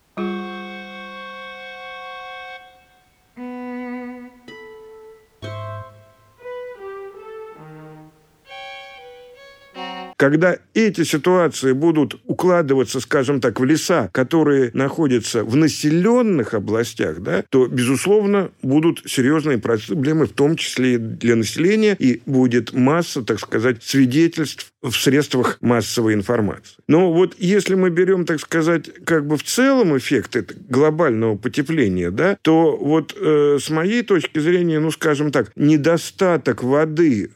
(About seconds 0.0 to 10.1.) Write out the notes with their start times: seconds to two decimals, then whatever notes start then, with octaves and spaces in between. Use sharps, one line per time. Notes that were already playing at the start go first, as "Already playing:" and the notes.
0.17 G3 F4 G#4 C5 F#5 C#6
3.37 B3
4.48 A4 B5
5.42 G#2 C5 E5 C#6
6.41 B4
6.82 G4
7.17 A4
7.59 D#3
8.47 C#5 G5
9.00 B4
9.35 C#5
9.75 F#3 C4 F#4 A#5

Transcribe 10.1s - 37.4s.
Когда эти ситуации будут укладываться, скажем так, в леса, которые находятся в населенных областях, да, то, безусловно, будут серьезные проблемы, в том числе и для населения, и будет масса, так сказать, свидетельств в средствах массовой информации. Но вот если мы берем, так сказать, как бы в целом эффект глобального потепления, да, то вот э, с моей точки зрения, ну, скажем так, недостаток воды